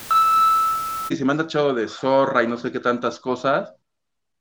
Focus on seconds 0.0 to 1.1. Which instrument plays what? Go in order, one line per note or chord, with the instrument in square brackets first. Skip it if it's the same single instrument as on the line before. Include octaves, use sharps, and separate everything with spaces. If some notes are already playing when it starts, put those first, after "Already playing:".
[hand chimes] E6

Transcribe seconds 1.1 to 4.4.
y se me han echado de zorra y no sé qué tantas cosas.